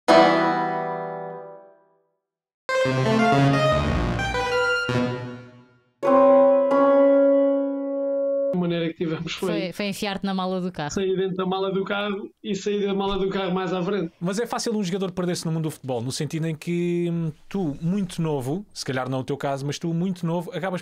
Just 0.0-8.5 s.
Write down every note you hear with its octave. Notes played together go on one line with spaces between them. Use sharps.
E3 G3 B3 E4 F#4
C5
C3
A3
F5
C#3
D#5
D2
A#1
G5
B4
F6
B2
C4 B4 C#5
C#4 B5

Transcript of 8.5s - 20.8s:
maneira que tivemos. Foi, Foi, foi enfiar-te na mala do carro. sair dentro da mala do carro e sair da mala do carro mais à frente. Mas é fácil um jogador perder-se no mundo do futebol, no sentido em que hum, tu, muito novo, se calhar não é o teu caso, mas tu, muito novo, acabas